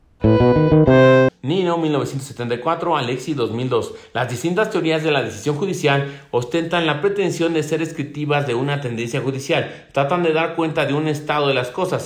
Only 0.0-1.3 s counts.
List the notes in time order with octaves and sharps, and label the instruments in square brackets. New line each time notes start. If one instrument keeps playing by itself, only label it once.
[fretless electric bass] A2 [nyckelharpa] B4
[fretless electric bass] B2
D#3
D#3
[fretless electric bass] C3 [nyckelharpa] C5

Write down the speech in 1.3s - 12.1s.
Nino 1974, Alexi 2002. Las distintas teorías de la decisión judicial ostentan la pretensión de ser descriptivas de una tendencia judicial. Tratan de dar cuenta de un estado de las cosas.